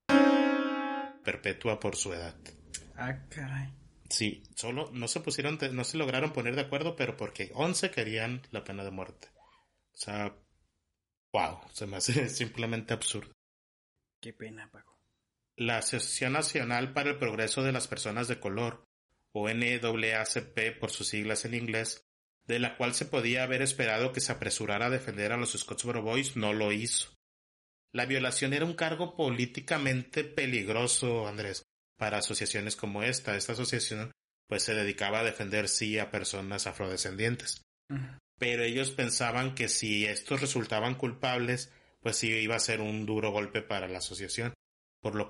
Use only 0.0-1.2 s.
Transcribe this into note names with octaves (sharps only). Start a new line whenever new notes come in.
C4 C#4 D#4 C5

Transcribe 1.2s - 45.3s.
perpetua por su edad. Ah, caray. Sí, solo no se pusieron, no se lograron poner de acuerdo, pero porque once querían la pena de muerte. O sea, wow, se me hace simplemente absurdo. Qué pena, Paco. La Asociación Nacional para el Progreso de las Personas de Color, o NAACP por sus siglas en inglés, de la cual se podía haber esperado que se apresurara a defender a los Scottsboro Boys, no lo hizo. La violación era un cargo políticamente peligroso, Andrés, para asociaciones como esta. Esta asociación pues se dedicaba a defender sí a personas afrodescendientes. Pero ellos pensaban que si estos resultaban culpables, pues sí iba a ser un duro golpe para la asociación, por lo